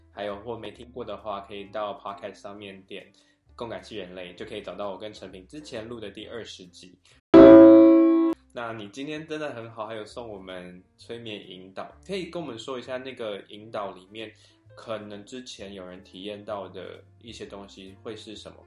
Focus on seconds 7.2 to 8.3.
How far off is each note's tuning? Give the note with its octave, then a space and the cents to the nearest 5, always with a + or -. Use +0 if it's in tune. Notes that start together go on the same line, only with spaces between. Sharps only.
C#4 -30 E4 +0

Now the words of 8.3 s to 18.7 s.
那你今天真的很好，还有送我们催眠引导，可以跟我们说一下那个引导里面可能之前有人体验到的一些东西会是什么？